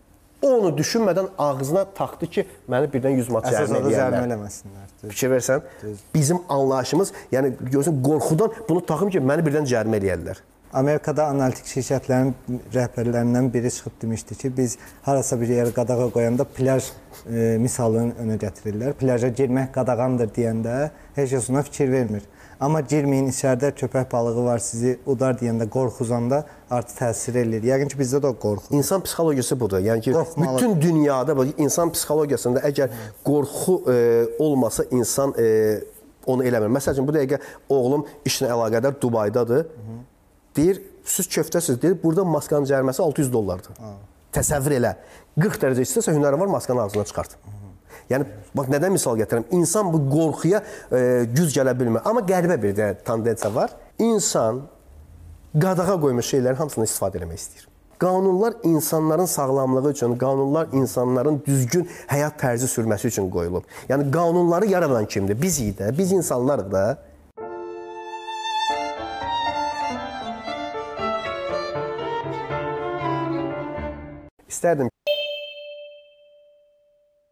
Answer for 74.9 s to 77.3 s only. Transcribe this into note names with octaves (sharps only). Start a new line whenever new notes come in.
D5 E7 G7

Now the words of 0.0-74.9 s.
O onu düşünmədən ağzına taxdı ki, məni birdən 100 manat Əsas cərimə oda cərimə eləyərlər. eləməsinlər. Fikir versən, bizim anlayışımız, yəni görürsən qorxudan bunu taxım ki, məni birdən cərimə eləyərlər. Amerikada analitik şirkətlərin rəhbərlərindən biri çıxıb demişdi ki, biz harasa bir yerə qadağa qoyanda plyaj e, misalını önə gətirirlər. Plaja girmək qadağandır deyəndə heç kəs ona fikir vermir. Amma girməyin içəridə köpək balığı var, sizi udar deyəndə qorxuzanda artıq təsir eləyir. Yəqin ki, bizdə də o qorxu. İnsan psixologiyası budur. Yəni ki, Qorxmalı. bütün dünyada bax insan psixologiyasında əgər qorxu e, olmasa insan e, onu eləmir. Məsəl üçün bu dəqiqə oğlum işlə əlaqədar Dubaydadır. Deyir, siz köftəsiz deyir, burada maskanın cəriməsi 600 dollardır. Təsəvvür elə. 40 dərəcə istəsə hünəri var, maskanı ağzına çıxart. Yəni bax nədən misal gətirirəm? İnsan bu qorxuya e, güc gələ bilmir. Amma qəribə bir də tendensiya var. İnsan qadağa qoymuş şeylərin hamısından istifadə etmək istəyir. Qanunlar insanların sağlamlığı üçün, qanunlar insanların düzgün həyat tərzi sürməsi üçün qoyulub. Yəni qanunları yaradan kimdir? Bizik də, biz insanlarıq da. İstərdim